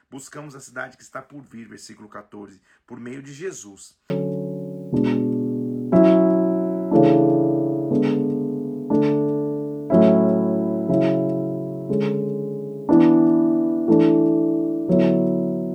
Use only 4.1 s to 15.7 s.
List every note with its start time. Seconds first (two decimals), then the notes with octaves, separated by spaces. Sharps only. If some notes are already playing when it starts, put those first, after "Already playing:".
Already playing: D3 F#3 C#4
4.92 B2 G#3 D4
5.92 F#3 C#4 E4
6.91 C#3 E3 A3 D4
7.91 D3 G#3 B3 D4
8.90 D3 A3 D4
9.90 A2 F#3 C#4 E4
10.89 C#3 F#3 C#4 E4
11.89 D3 G#3 C#4
12.89 E3 B3 D4
13.88 E3 A3 D4
14.88 D3 F#3 B3 E4